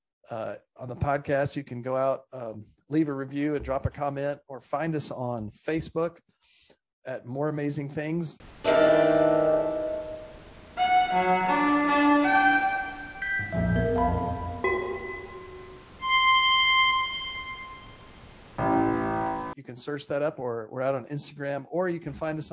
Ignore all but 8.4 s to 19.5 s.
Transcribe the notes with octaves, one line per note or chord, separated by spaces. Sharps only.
G2 D#3 E3 A3 D4
F#5
F#3
D4
D4
G5
G6 B6
G#2
A#1 F2 A#2 F3 E5
B3 A#4
A#1 F5 A5 B5
F2 A#2
F#4
C6
A1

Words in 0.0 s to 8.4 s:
uh, on the podcast. You can go out, um, leave a review, and drop a comment, or find us on Facebook at More Amazing Things.